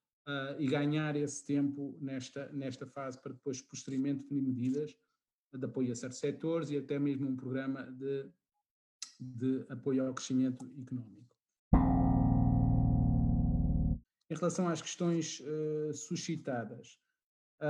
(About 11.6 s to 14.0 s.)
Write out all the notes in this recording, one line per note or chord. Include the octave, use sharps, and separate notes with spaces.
D#1 A#1 G#2 C4